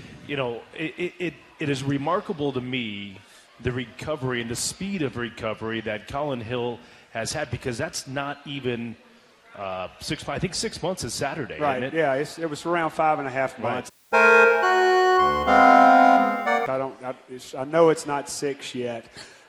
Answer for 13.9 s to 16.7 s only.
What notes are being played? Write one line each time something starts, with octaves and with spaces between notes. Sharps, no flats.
A3 A#4 C5 G#5
F#4 F#6
D2 C6
G#3 B3 C4 F5
A#3 D5 F#5